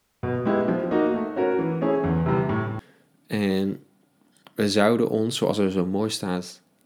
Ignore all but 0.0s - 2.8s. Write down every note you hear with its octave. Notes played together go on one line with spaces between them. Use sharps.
B2
G#3 B3 E4 G4
F3
A#3 D#4 F#4
A3
C#4 F#4 A#4
E3
A3 C#4 E4 G#4
E2
C3 E3 G3
A2